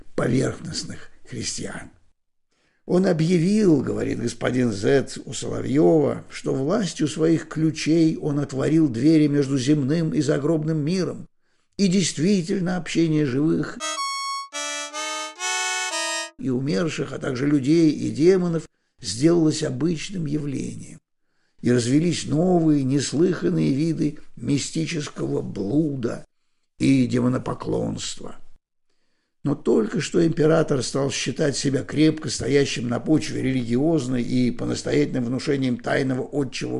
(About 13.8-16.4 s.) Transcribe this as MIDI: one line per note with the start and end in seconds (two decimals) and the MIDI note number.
13.81 13.93 63
13.81 13.93 76
13.97 14.41 85
14.54 14.85 62
14.54 14.85 76
14.93 15.27 63
14.93 15.27 69
15.39 15.88 66
15.39 15.88 69
15.92 16.23 64
15.92 16.23 75
15.92 16.23 82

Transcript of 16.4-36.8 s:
и умерших, а также людей и демонов сделалось обычным явлением. И развелись новые, неслыханные виды мистического блуда и демонопоклонства– но только что император стал считать себя крепко стоящим на почве религиозной и по настоятельным внушениям тайного отчего